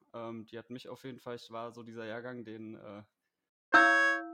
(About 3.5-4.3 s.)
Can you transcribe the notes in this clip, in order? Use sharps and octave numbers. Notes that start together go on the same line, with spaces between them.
E4 C#5 F5 E6 G6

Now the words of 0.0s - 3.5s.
Ähm, die hat mich auf jeden Fall, ich war so dieser Jahrgang, den äh,